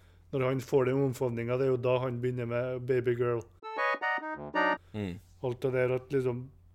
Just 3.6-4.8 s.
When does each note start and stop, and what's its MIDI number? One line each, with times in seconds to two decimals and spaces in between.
3.63 3.77 69
3.63 3.77 88
3.77 3.94 71
3.77 3.94 73
3.77 3.94 75
3.77 3.94 80
3.77 3.94 85
4.02 4.17 74
4.02 4.17 75
4.02 4.17 78
4.02 4.17 82
4.22 4.34 63
4.35 4.48 38
4.55 4.73 54
4.55 4.73 62
4.55 4.73 63
4.55 4.73 74
4.55 4.73 82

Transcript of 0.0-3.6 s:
når han får den omfavninga, det er jo da han begynner med 'baby girl'.